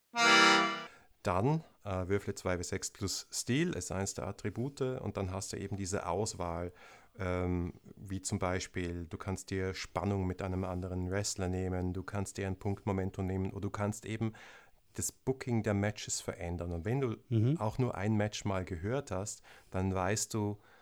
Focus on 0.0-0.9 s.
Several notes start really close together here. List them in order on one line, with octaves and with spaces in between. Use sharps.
A#3 E3 G3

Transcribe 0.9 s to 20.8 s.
dann äh, würfle 2w6 plus Stil, ist eines der Attribute, und dann hast du eben diese Auswahl, ähm, wie zum Beispiel, du kannst dir Spannung mit einem anderen Wrestler nehmen, du kannst dir ein Punktmomentum nehmen, oder du kannst eben das Booking der Matches verändern. Und wenn du mhm. auch nur ein Match mal gehört hast, dann weißt du,